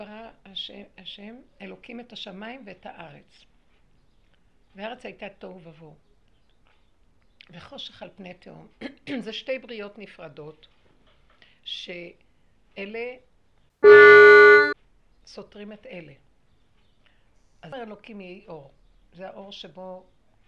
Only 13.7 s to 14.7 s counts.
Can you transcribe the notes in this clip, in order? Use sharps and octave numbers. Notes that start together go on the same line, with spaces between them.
D4 G#4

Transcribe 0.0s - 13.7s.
ברא השם, השם אלוקים את השמיים ואת הארץ. והארץ הייתה תוהו ובוהו. וחושך על פני תהום. זה שתי בריות נפרדות, שאלה